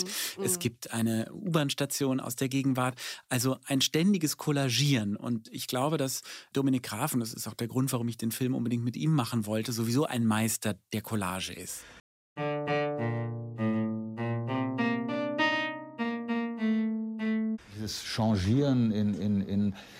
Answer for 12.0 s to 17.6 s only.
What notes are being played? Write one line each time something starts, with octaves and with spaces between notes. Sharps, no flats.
D3
D3
A#2
A2
A#2
C3
A#3
D4
D#4
A#3
A#3
A3
A3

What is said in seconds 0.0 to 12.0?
Mhm. Es gibt eine U-Bahn-Station aus der Gegenwart. Also ein ständiges Kollagieren. Und ich glaube, dass Dominik Graf, und das ist auch der Grund, warum ich den Film unbedingt mit ihm machen wollte, sowieso ein Meister der Collage ist.